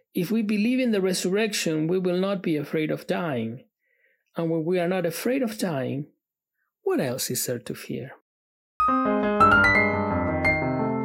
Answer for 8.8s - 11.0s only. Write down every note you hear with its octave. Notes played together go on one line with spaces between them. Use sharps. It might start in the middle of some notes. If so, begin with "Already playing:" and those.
Already playing: D#6
C4
G#3
G#3
G2 E6
F6
G2
B6
G#3 C7
G2
F2
D#3
D#3 C7
C3
A3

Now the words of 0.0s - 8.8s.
if we believe in the resurrection, we will not be afraid of dying. And when we are not afraid of dying, what else is there to fear?